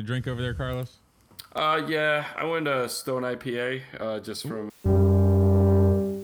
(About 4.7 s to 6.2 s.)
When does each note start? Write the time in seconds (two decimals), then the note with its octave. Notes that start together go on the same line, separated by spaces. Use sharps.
4.86 F#2 G3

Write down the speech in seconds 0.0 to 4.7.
drink over there carlos uh, yeah, I went to Stone IPA uh, just from